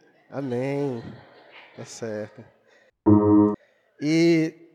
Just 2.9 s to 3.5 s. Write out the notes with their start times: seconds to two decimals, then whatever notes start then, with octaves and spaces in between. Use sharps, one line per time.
3.06 G#2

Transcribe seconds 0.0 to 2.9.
Amém. Tá certo.